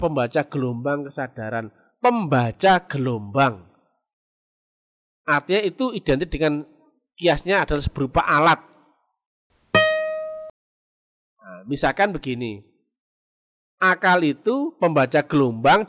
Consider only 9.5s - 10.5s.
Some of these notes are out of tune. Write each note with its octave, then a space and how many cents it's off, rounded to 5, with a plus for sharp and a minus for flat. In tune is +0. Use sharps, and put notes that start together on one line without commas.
D#5 +15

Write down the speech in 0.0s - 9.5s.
pembaca gelombang kesadaran, pembaca gelombang. Artinya itu identik dengan kiasnya adalah berupa alat.